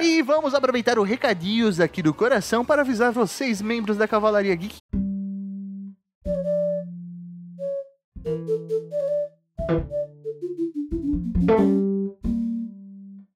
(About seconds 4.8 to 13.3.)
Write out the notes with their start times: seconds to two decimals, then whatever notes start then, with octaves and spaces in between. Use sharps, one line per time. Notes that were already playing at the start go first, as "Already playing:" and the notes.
4.93 G3
6.26 F3 D5
6.35 C#5
6.44 D5
7.59 C#5
8.16 F3
8.25 E3 A#4
8.48 A4
8.70 A4
8.92 D5
9.00 C#5
9.08 D5
9.59 D3 E5
9.69 E3
9.78 D3
9.91 D5
10.25 A4
10.42 F4
10.58 E4
10.75 D4
10.91 E3 E4
11.02 C#4
11.08 D4
11.13 F3
11.24 A#3
11.35 F3
11.41 C#4
11.48 A3
11.58 G3 C#4
12.24 G3 A#3